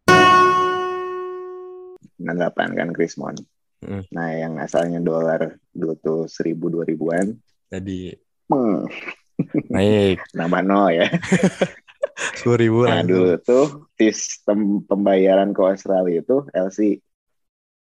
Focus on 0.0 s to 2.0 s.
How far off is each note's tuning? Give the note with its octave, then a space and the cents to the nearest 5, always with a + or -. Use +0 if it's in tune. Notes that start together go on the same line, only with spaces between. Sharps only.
F#4 -15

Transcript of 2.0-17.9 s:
98 kan krismon Mm. nah yang asalnya dolar dulu tuh 1000 2000-an Jadi meng, naik nambah nol ya. sepuluh ribu Nah langsung. dulu tuh sistem pembayaran ke Australia itu LC.